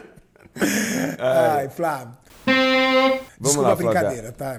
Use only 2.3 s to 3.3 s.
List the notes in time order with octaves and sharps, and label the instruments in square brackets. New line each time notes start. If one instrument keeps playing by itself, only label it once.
[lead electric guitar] C4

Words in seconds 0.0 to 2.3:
Ai, Flávio.